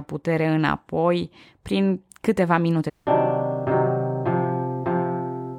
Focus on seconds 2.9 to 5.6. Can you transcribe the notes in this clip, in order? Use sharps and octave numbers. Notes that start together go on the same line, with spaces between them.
C3 D#3 F#3 D4
C3 D#3 F#3
C3 F3
C3 F3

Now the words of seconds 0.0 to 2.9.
putere înapoi prin câteva minute